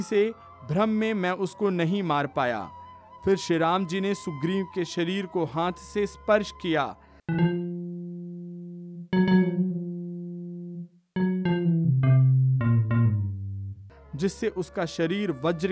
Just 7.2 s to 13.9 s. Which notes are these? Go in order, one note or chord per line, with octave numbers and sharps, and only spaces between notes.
E3
F3
F#3
F#3
F3
F#3
F3
F#3
F3
E3
C3
C3
A#2
A2
A#2
G#2
G2